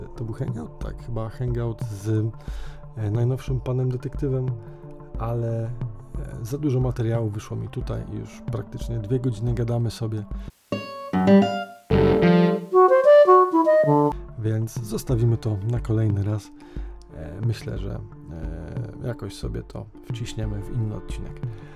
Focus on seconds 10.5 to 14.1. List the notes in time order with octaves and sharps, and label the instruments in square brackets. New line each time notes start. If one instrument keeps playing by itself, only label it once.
[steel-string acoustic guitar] C#5
F#2
G3
F5
[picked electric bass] F#1 [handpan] G3 A4
[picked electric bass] F3
[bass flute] F#4
C5
D5
F#4
E4
D#5
D3